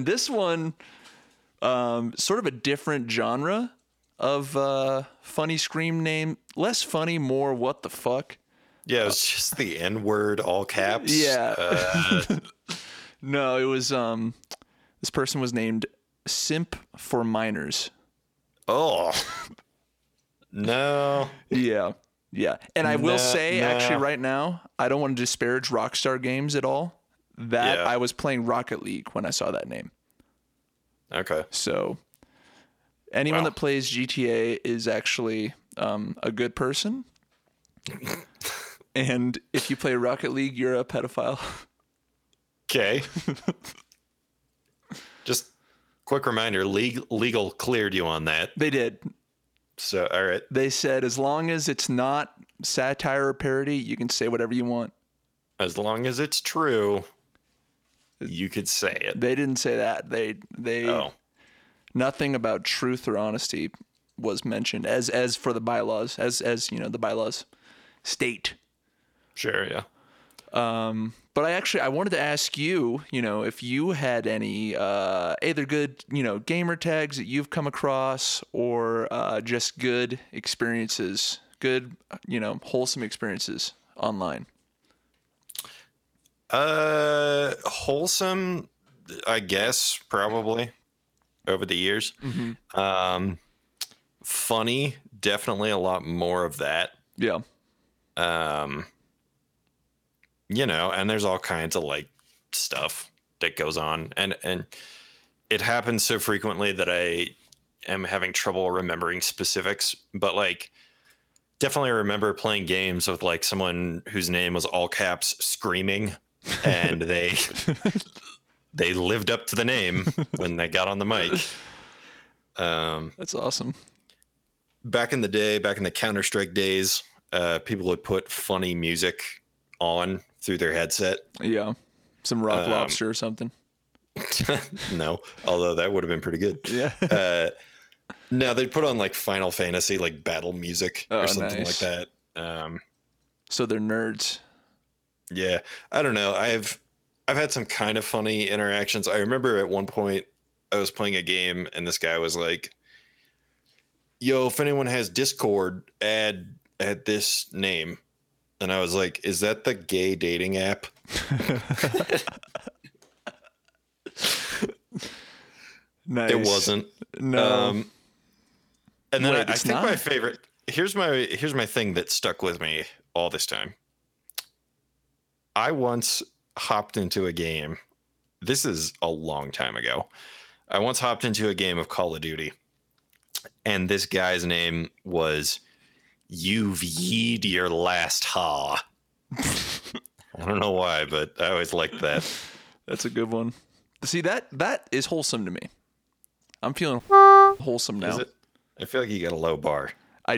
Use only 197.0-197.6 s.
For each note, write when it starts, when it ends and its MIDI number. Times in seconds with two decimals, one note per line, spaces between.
197.12 197.48 67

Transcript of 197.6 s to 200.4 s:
wholesome now. Is it? I feel like you got a low bar. I